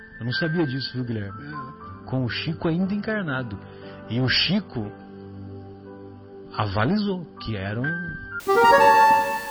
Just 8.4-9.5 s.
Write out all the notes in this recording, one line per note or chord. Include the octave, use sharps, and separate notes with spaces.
G4
A#4
A#5
C#5
A5